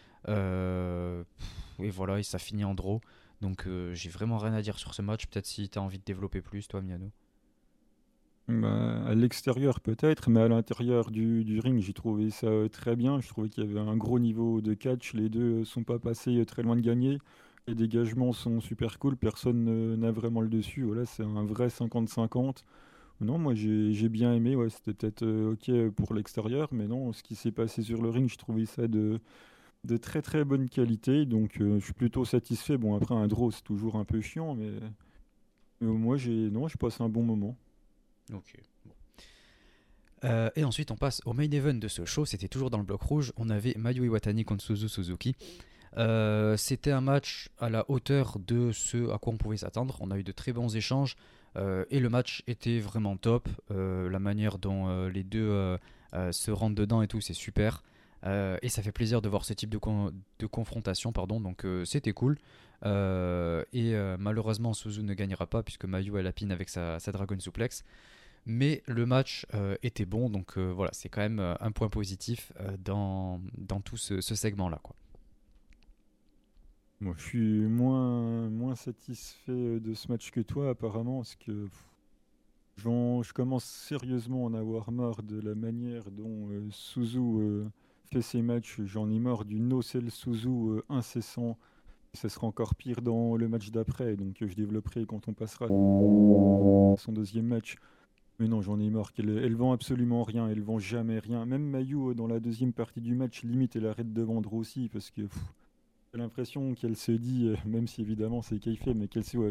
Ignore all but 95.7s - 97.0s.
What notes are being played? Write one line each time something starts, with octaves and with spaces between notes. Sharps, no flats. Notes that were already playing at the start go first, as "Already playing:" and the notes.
Already playing: G2
G#2
G2
G2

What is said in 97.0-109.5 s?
son deuxième match. Mais non, j'en ai marre. Elle, elle vend absolument rien. Elle vend jamais rien. Même Mayu, euh, dans la deuxième partie du match, limite, elle arrête de vendre aussi parce que j'ai l'impression qu'elle se dit, euh, même si évidemment c'est fait, mais qu'elle sait, ouais,